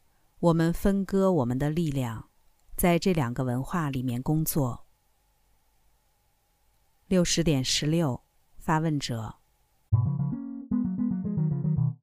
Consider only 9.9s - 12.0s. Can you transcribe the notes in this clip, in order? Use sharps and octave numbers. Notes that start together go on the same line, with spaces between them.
G#2 B2
C#3 F3
C#3 F3
A#3 C#4
G#3 B3
F#3 A#3
G#3 B3
F#3 A#3
F3 G#3
D#3 F#3
C#3 F3
D#3 F#3
B2 D#3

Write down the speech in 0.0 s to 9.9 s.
我们分割我们的力量，在这两个文化里面工作。六十点十六，发问者。